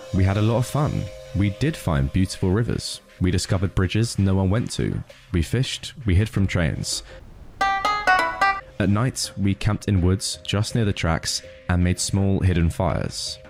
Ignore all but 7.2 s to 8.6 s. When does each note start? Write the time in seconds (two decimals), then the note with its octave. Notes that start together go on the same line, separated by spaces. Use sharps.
7.61 G4
7.85 G#4
8.07 F#4
8.19 E4
8.41 G4